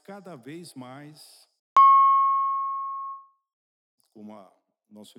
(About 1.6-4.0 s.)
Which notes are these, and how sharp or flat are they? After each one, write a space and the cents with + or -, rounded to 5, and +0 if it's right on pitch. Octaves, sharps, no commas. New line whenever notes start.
C#6 -30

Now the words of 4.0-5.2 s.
como a nosso